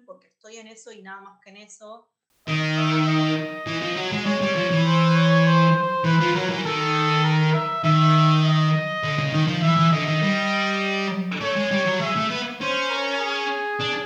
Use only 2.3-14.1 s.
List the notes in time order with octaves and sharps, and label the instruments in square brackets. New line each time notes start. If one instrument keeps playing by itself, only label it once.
[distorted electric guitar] D#3 [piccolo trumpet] D#5
[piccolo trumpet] E5
D#5
[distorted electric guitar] E3
F3
F#3
G#3
[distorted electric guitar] G#3 [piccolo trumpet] C#5
[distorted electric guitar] G3
F3
E3
[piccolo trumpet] C5
C#5
C5
C5
[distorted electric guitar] E3 [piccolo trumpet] B4
[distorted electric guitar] F3
[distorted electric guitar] F#3 [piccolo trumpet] A#4
[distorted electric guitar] E3
[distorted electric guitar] D#3 [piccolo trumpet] A4
[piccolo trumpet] A#4
E5
[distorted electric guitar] D#3 [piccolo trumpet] E5
[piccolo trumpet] D#5
[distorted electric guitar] D3
C#3
D#3
F3
[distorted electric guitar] E3 [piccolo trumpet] E5
[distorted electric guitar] E3
[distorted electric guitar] D3 [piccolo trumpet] D#5
[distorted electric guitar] D#3
G3
[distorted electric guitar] A3 [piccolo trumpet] C#5
[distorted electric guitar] G#3
G3
F#3
[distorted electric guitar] G#3 [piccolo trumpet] E5
[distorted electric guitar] A3
B3
[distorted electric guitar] C#4 [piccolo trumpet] C5
[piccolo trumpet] A#4
G#4
[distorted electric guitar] D4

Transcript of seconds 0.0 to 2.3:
porque estoy en eso y nada más que en eso,